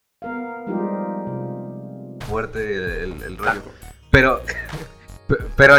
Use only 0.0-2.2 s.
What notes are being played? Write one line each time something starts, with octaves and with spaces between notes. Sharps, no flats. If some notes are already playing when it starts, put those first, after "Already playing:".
B3 A#4 F5
F3 G3 G#3 D#4 F4 G4
C3